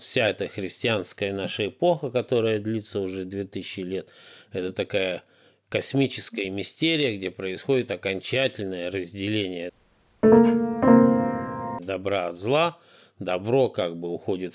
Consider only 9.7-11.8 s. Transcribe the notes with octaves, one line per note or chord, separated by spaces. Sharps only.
A3
A#3
C4
A#3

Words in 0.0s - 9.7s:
вся эта христианская наша эпоха, которая длится уже 2000 лет, это такая космическая мистерия, где происходит окончательное разделение